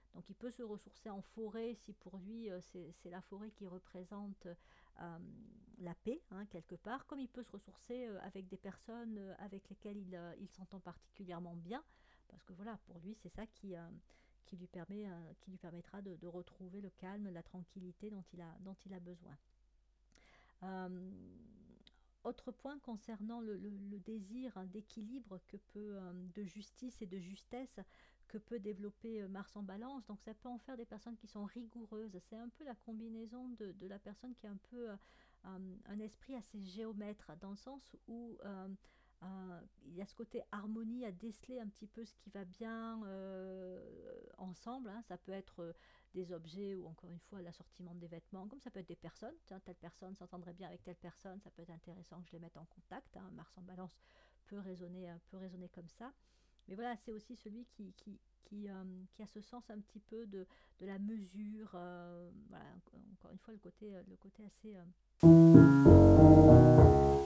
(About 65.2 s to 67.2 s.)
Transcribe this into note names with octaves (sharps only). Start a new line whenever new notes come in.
E3
C#3
F#1
D#3
B2
C#2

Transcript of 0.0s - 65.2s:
Donc il peut se ressourcer en forêt si pour lui euh, c'est la forêt qui représente euh, la paix, hein, quelque part, comme il peut se ressourcer avec des personnes avec lesquelles il, s'entend particulièrement bien, parce que voilà, pour lui c'est ça qui... lui, permet, qui lui permettra de, retrouver le calme, la tranquillité dont il a besoin. Euh, autre point concernant le, désir d'équilibre que peut, euh, de justice et de justesse que peut développer euh, Mars en balance. Donc ça peut en faire des personnes qui sont rigoureuses. C'est un peu la combinaison de, la personne qui a un peu un esprit assez géomètre, dans le sens où il y a ce côté harmonie à déceler un petit peu ce qui va bien ensemble. Hein. Ça peut être des objets ou encore une fois l'assortiment des vêtements, comme ça peut être des personnes. Tiens, telle personne s'entendrait bien avec telle personne, ça peut être intéressant que je les mette en contact. Hein. Mars en balance peut raisonner, peut raisonner comme ça. Mais voilà, c'est aussi celui qui, qui, qui, euh, qui, a ce sens un petit peu de, de la mesure. Euh, voilà, encore une fois, le côté, le côté assez, euh,